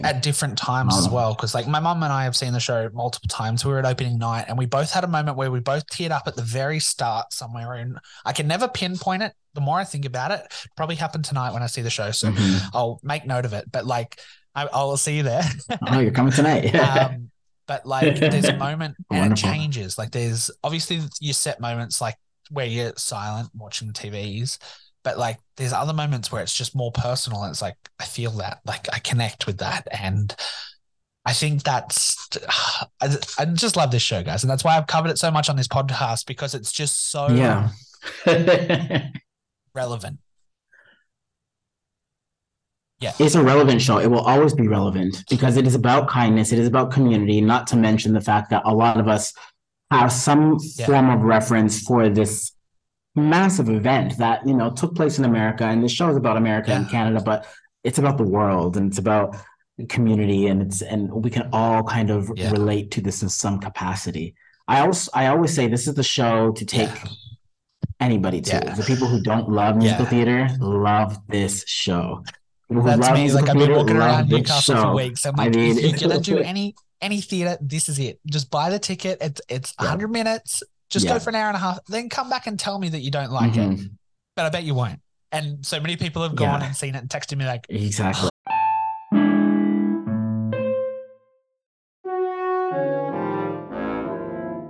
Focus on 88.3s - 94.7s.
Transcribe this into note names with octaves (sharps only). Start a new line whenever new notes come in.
G5 A5
G#3 D4 E4
A2
C5
F#4
D3 E3 C#4
A2 D#3 F3 G3
A1 F2
G#1 D#2 F3 E4